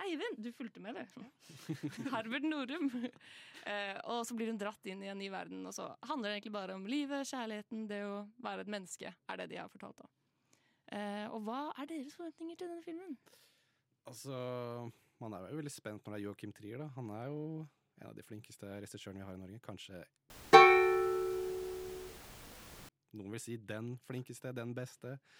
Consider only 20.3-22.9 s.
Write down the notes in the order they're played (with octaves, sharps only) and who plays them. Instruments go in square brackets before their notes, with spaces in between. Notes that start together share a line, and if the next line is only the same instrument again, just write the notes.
[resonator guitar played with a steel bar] F#4 A4 G5